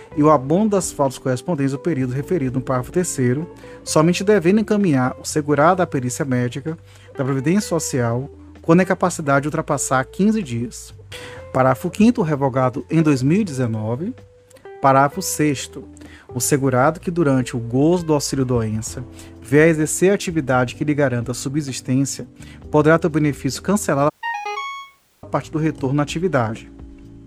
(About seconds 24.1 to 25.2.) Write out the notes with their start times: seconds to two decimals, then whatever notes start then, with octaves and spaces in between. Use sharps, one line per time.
24.23 A#5
24.34 G#5
24.45 G#4
24.56 C#6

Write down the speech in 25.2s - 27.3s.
a partir do retorno à atividade.